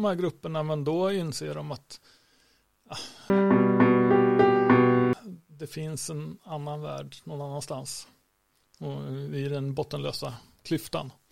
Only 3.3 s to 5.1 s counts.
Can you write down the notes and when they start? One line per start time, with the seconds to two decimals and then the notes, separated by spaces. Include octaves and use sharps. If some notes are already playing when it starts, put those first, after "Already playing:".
Already playing: G3
3.50 B2
3.80 B2
4.11 G4
4.39 G4
4.69 B2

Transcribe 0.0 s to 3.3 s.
här grupperna men då inser de att ah,